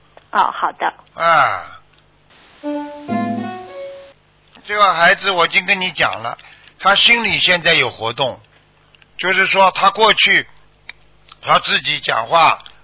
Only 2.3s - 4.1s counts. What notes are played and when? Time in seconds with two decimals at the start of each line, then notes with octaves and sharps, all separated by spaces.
2.64 D4
3.08 A2 G#3 B3 F4
3.38 F#4
3.68 C#5